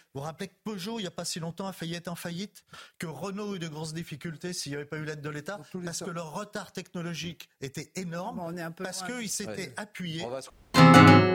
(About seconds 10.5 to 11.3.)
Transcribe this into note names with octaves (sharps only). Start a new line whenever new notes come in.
E2 C3 C5 C6
G#2 C3 F#5
F#3